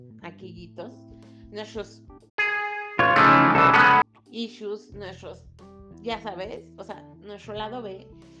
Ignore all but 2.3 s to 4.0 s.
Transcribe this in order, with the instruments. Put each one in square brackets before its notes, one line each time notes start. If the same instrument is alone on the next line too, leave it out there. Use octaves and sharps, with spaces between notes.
[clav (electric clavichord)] G#4
[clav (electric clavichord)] A1 [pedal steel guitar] F4 C#5
[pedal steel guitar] C#3 D#4 G#4 [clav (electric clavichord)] E3 F3 A3
[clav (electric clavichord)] C2 E3 [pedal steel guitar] A4
[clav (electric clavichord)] G#3 B3 C#4 [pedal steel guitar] A4 F#5 B5